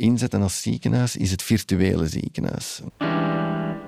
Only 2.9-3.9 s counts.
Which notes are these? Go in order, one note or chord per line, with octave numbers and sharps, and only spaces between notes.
E3 F3 G3 G#3 C#4 D4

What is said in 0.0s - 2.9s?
inzetten als ziekenhuis, is het virtuele ziekenhuis.